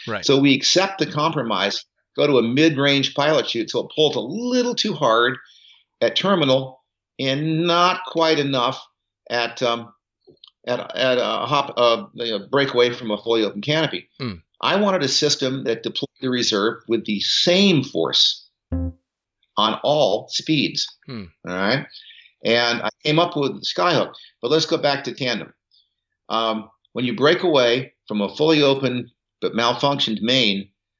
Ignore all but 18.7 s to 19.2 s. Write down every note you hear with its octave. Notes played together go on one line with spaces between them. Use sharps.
E2 C4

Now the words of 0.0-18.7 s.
Right. So we accept the compromise, go to a mid-range pilot chute, so it pulls a little too hard at terminal and not quite enough at um, at at a hop uh, you know, breakaway from a fully open canopy. Mm. I wanted a system that deployed the reserve with the same force